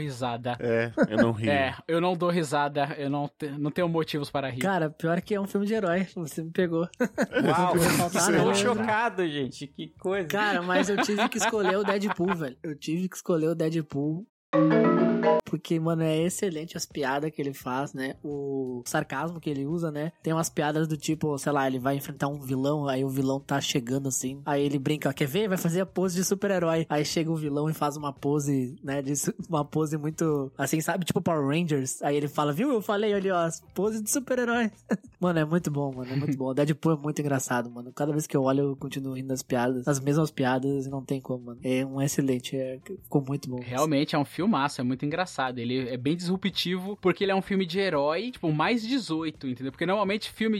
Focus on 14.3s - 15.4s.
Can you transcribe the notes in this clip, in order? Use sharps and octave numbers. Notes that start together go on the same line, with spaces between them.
E3 D#4 C5 C#5
A#3 A4 B4 E5
F3 C#4 F4
A#3 F#4 E5
G#4
A#4 D5 D#5 G#5 B5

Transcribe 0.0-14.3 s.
risada. É, eu não ri. É, eu não dou risada, eu não, te- não tenho motivos para rir. Cara, pior que é um filme de herói. Você me pegou. Uau, estou né, Leandro? chocado, gente. Que coisa. Cara, mas eu tive que escolher o Deadpool, velho. Eu tive que escolher o Deadpool,